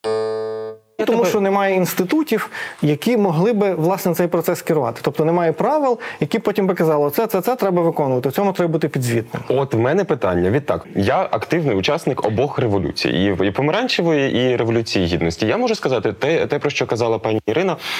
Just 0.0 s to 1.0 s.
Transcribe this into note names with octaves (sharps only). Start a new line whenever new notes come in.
A2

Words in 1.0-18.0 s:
я Тому тебе- що немає інститутів, які могли би власне цей процес керувати. Тобто немає правил, які потім би казали, оце, це, це треба виконувати. В цьому треба бути підзвітним. От в мене питання відтак. Я активний учасник обох революцій, і, і помаранчевої, і революції гідності. Я можу сказати те, те, про що казала пані Ірина,